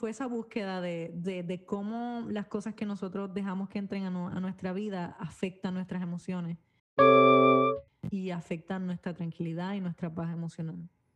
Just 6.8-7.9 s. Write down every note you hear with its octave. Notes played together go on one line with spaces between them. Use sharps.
C3 A4 C#5 D6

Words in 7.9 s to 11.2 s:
y afectan nuestra tranquilidad y nuestra paz emocional